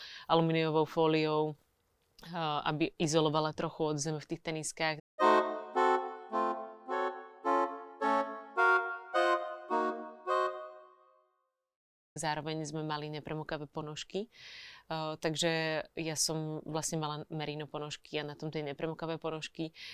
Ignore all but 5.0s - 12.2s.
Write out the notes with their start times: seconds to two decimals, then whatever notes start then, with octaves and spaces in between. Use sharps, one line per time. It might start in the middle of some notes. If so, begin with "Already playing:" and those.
5.19 A3 D#4 F#4 C5 D#5
5.75 C4 F#4 A4
6.31 A3 C4 F4
6.87 C4 F#4 A4 C#5
7.44 C#4 F4 A4
8.01 A3 C#4 A4 C#5
8.57 F#4 A#4 F5
9.14 F4 C5 D#5 F#5
9.70 A#3 D#4 F#4
10.26 F#4 C5 D#5